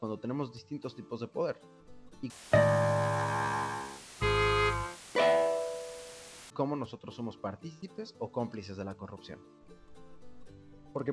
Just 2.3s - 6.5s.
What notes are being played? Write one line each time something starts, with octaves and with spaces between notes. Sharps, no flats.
C#2 A2 D#3 G#3 D5 D#5
G#1 F3 G#4
B4 D5 E5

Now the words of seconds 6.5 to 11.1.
cómo nosotros somos partícipes o cómplices de la corrupción. Porque